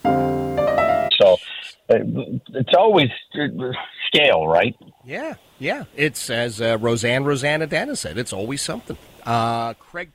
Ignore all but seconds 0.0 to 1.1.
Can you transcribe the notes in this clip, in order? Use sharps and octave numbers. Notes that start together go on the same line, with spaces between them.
F2 D3 G3 C4 F5
D5
D#5
E5
F5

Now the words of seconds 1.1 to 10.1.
So uh, it's always uh, scale, right? Yeah, yeah. It's as uh, Roseanne Roseannadanna said. It's always something. Uh, Craig.